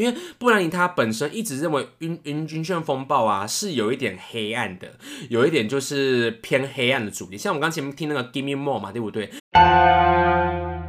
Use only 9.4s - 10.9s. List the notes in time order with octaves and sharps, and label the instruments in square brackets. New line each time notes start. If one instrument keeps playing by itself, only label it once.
[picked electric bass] E2 [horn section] F3 [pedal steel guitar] F#5 [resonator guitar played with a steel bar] A5